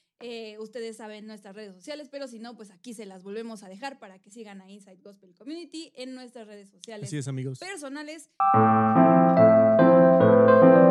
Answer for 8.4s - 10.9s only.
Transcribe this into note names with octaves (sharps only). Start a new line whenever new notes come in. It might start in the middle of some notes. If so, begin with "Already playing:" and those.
Already playing: G5 D6 E6
A2
F3 C4 E4
A2 E5
F3 C4 E4 C5
A2 B4
C5
F3 C4 E4
D5